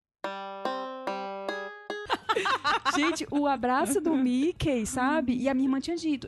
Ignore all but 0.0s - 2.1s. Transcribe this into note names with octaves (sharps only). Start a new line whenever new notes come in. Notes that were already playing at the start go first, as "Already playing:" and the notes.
G3
C4
G3
G#4
G#4